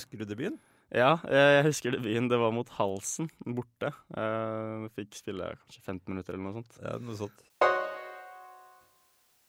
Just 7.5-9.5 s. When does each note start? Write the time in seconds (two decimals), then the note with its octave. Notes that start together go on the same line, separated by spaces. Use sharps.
7.61 F#4 C5 C#5 D#5 F#5